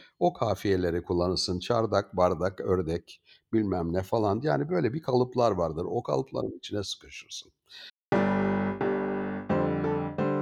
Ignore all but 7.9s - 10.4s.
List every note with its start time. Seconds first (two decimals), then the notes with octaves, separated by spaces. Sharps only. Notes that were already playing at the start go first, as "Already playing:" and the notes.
8.12 G1 G2 G3 D5
8.81 G1 G2 G3
9.49 F2 D3 G3 C5
9.84 A4
10.18 D3 G3 C5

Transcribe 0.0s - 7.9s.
o kafiyeleri kullanırsın. Çardak, bardak, ördek bilmem ne falan. Yani böyle bir kalıplar vardır. O kalıpların içine sıkışırsın.